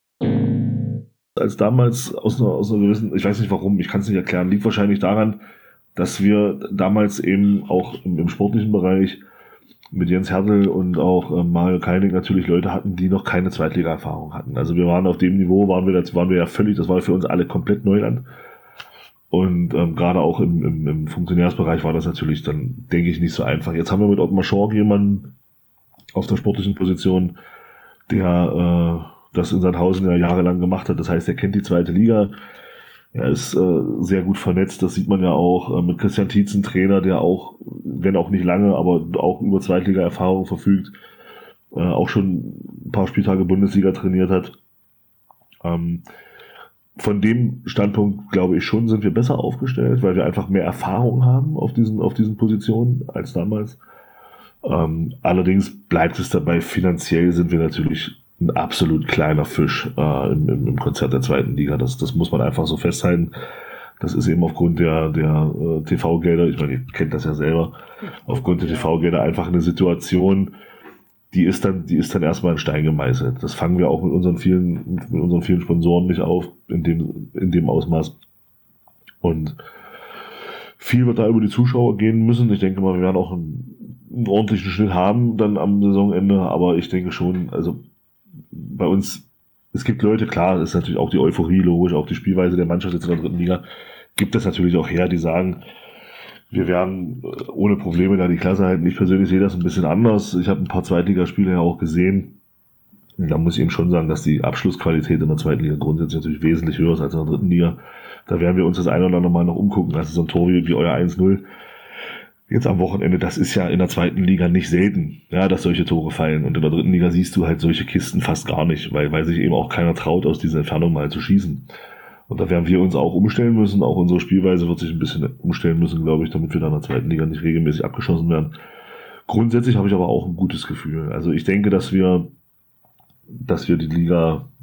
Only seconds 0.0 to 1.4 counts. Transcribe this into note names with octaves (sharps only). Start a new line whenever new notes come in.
A2 C#3 E3 G#3 A#3 C4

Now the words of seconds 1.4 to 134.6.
als damals aus einer, aus einer gewissen, ich weiß nicht warum, ich kann es nicht erklären, liegt wahrscheinlich daran, dass wir damals eben auch im, im sportlichen Bereich mit Jens Hertel und auch äh, Mario Keinig natürlich Leute hatten, die noch keine Zweitliga-Erfahrung hatten. Also wir waren auf dem Niveau, waren wir, das waren wir ja völlig, das war für uns alle komplett Neuland. Und ähm, gerade auch im, im, im Funktionärsbereich war das natürlich dann, denke ich, nicht so einfach. Jetzt haben wir mit Ottmar Schorg jemanden, auf der sportlichen Position, der äh, das in Sandhausen ja jahrelang gemacht hat. Das heißt, er kennt die zweite Liga. Er ist äh, sehr gut vernetzt, das sieht man ja auch äh, mit Christian Tietzen, Trainer, der auch, wenn auch nicht lange, aber auch über Zweitliga-Erfahrung verfügt, äh, auch schon ein paar Spieltage Bundesliga trainiert hat. Ähm, von dem Standpunkt glaube ich schon, sind wir besser aufgestellt, weil wir einfach mehr Erfahrung haben auf diesen, auf diesen Positionen als damals. Ähm, allerdings bleibt es dabei, finanziell sind wir natürlich ein absolut kleiner Fisch äh, im, im, Konzert der zweiten Liga. Das, das muss man einfach so festhalten. Das ist eben aufgrund der, der äh, TV-Gelder, ich meine, ihr kennt das ja selber, aufgrund der TV-Gelder einfach eine Situation, die ist dann, die ist dann erstmal in Stein gemeißelt. Das fangen wir auch mit unseren vielen, mit unseren vielen Sponsoren nicht auf, in dem, in dem Ausmaß. Und viel wird da über die Zuschauer gehen müssen. Ich denke mal, wir werden auch einen, einen ordentlichen Schnitt haben dann am Saisonende, aber ich denke schon, also bei uns, es gibt Leute, klar, ist natürlich auch die Euphorie, logisch, auch die Spielweise der Mannschaft jetzt in der dritten Liga, gibt es natürlich auch her, die sagen, wir werden äh, ohne Probleme da die Klasse halten. Ich persönlich sehe das ein bisschen anders. Ich habe ein paar Zweitligaspiele ja auch gesehen. Da muss ich eben schon sagen, dass die Abschlussqualität in der zweiten Liga grundsätzlich natürlich wesentlich höher ist als in der dritten Liga. Da werden wir uns das ein oder andere Mal noch umgucken. Also so ein Tor wie, wie euer 1-0 jetzt am Wochenende, das ist ja in der zweiten Liga nicht selten, ja, dass solche Tore fallen. Und in der dritten Liga siehst du halt solche Kisten fast gar nicht, weil, weil sich eben auch keiner traut, aus dieser Entfernung mal zu schießen. Und da werden wir uns auch umstellen müssen. Auch unsere Spielweise wird sich ein bisschen umstellen müssen, glaube ich, damit wir dann in der zweiten Liga nicht regelmäßig abgeschossen werden. Grundsätzlich habe ich aber auch ein gutes Gefühl. Also ich denke, dass wir, dass wir die Liga